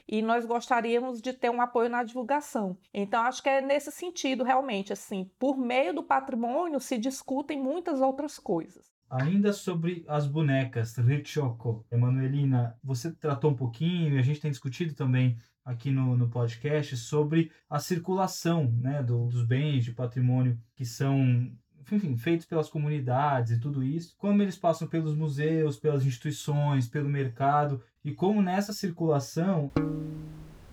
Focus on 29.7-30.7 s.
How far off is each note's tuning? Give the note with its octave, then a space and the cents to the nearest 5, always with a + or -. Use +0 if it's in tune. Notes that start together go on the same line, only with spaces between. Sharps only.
D#3 +0 C#4 +40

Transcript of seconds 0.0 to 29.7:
e nós gostaríamos de ter um apoio na divulgação. Então acho que é nesse sentido, realmente, assim, por meio do patrimônio se discutem muitas outras coisas. Ainda sobre as bonecas, Richoco, Emanuelina, você tratou um pouquinho, e a gente tem discutido também aqui no, no podcast sobre a circulação né, do, dos bens de patrimônio que são enfim, feitos pelas comunidades e tudo isso, como eles passam pelos museus, pelas instituições, pelo mercado e como nessa circulação